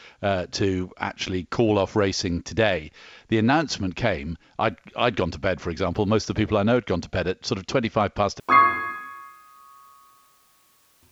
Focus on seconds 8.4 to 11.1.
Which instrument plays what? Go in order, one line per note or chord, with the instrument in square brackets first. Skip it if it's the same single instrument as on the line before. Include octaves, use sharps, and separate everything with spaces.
[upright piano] C#6 D#6 G#6 C7